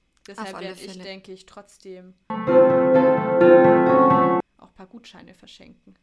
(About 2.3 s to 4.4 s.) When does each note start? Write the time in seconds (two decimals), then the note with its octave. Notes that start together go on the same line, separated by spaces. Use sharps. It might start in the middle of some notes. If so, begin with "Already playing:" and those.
Already playing: A3
2.47 C4 F4 A4
2.70 A3
2.94 C4 F4 A4
3.17 A3
3.40 C4 F4 A4
3.64 A3
3.86 C#4 F#4
4.10 A3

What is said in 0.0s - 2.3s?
Deshalb werde ich, denke ich, trotzdem